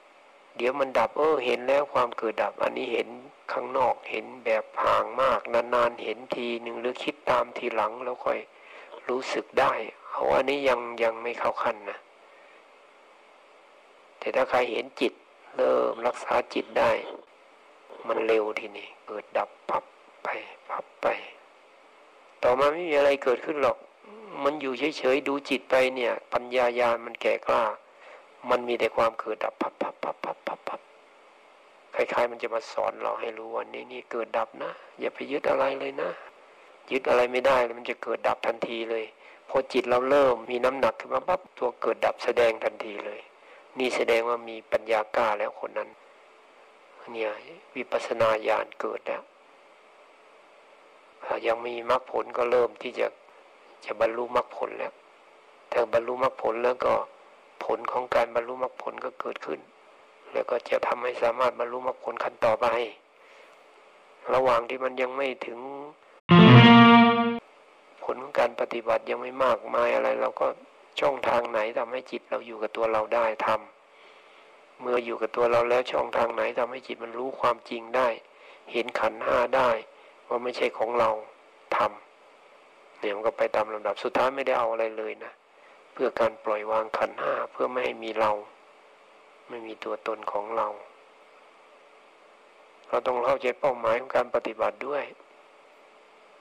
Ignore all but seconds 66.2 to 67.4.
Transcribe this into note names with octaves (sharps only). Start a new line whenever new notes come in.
F3
A3
B2
A#3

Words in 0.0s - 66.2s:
เดี๋ยวมันดับเออเห็นแล้วความเกิดดับ อันนี้เห็นข้างนอกเห็นแบบห่างมาก นานๆเห็นทีหนึ่งหรือคิดตามทีหลังแล้วค่อยรู้สึกได้เอาอันนี้ยังยังไม่เข้าขั้นนะแต่ถ้าใครเห็นจิตเริ่มรักษาจิตได้มันเร็วทีนี้เกิดดับพับไปพับไปต่อมาไม่มีอะไรเกิดขึ้นหรอกมันอยู่เฉยๆดูจิตไปเนี่ย ปัญญายาณมันแก่กล้ามันมีแต่ความเกิดดับพับพับพับพับพับพับคล้ายๆมันจะมาสอนเราให้รู้ว่านี่นี่เกิดดับนะ อย่าไปยึดอะไรเลยนะยึดอะไรไม่ได้มันจะเกิดดับทันทีเลยพอจิตเราเริ่มมีน้ำหนักขึ้นมาปั๊บตัวเกิดดับแสดงทันทีเลยนี่แสดงว่ามีปัญญากล้าแล้วคนนั้นเนี่ยวิปัสนาญาณเกิดแล้วยังมีมรรคผลก็เริ่มที่จะจะบรรลุมรรคผลแล้วแต่บรรลุมรรคผลแล้วก็ผลของการบรรลุมรรคผลก็เกิดขึ้นแล้วก็จะทำให้สามารถบรรลุมรรคผลขั้นต่อไประหว่างที่มันยังไม่ถึง